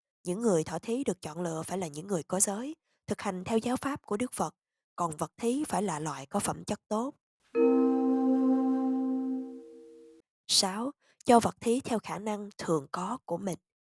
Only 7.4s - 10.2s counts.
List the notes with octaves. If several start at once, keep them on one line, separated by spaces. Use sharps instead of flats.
C4 E4 A#4